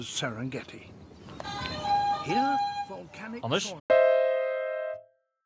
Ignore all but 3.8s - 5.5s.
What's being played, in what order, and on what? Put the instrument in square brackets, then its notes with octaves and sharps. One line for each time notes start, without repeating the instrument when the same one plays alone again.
[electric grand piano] C5 D#5 E5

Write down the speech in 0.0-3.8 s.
Serengeti. Anders?